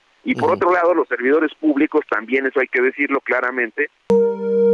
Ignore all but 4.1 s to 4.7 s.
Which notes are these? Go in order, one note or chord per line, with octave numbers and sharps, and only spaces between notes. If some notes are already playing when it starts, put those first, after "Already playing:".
Already playing: G3 A#4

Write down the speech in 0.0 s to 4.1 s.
Y por otro lado, los servidores públicos también eso hay que decirlo claramente,